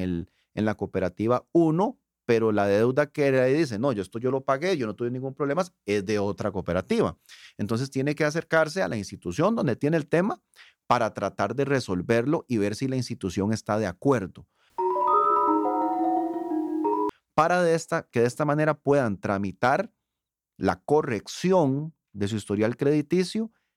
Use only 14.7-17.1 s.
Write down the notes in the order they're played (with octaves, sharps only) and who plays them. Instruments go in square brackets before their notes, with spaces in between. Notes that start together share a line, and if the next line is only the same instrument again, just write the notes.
[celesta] F#4 A#5
B5
D5
B5
D#6
G#4 E6
E6
F4
B5
D#4 A#5
C5 F#5
E4 F#5
F#5
E4
F5
F4
F4
D#4
D#4
G#4 A#5
B5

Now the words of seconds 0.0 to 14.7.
el, en la cooperativa 1 pero la deuda que le dice, no, yo esto yo lo pagué, yo no tuve ningún problema, es de otra cooperativa. Entonces tiene que acercarse a la institución donde tiene el tema para tratar de resolverlo y ver si la institución está de acuerdo,